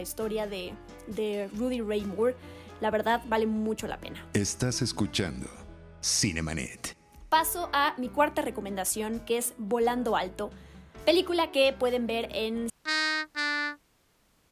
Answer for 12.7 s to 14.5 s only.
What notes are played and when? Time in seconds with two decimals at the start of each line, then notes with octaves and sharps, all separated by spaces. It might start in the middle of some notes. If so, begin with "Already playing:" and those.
12.87 D#4
13.36 D4